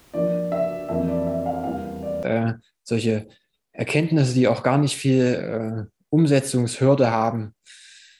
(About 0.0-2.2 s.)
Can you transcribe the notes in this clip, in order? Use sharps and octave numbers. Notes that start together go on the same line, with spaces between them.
G2 F3 A#3 D5
E5
F2 E3 A#3 E5
D5
E5
F5
E2 E3 G3 A#3 F5
D5